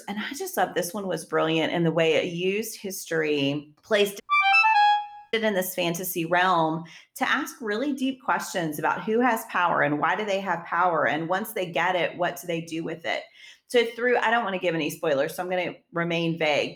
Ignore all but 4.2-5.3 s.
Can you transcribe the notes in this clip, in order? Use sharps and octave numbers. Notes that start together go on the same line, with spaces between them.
D6
G5
E6
A5
G#5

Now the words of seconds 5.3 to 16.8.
it in this fantasy realm to ask really deep questions about who has power and why do they have power? And once they get it, what do they do with it? So, through, I don't want to give any spoilers, so I'm going to remain vague,